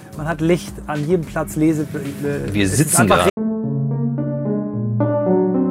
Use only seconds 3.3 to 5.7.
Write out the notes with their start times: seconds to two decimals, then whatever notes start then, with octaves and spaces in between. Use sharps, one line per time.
3.37 A3
3.64 C#3
3.91 A#3
4.18 D4
4.45 G#3
4.73 A#2
5.00 D4
5.26 F#3
5.54 C4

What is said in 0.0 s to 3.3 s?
Man hat Licht an jedem Platz, Lese. Äh, wir sitzen es ist einfach gerade.